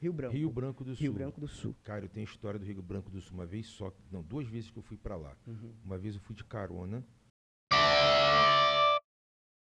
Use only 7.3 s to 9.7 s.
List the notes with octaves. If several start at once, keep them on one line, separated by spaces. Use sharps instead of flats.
D5 E5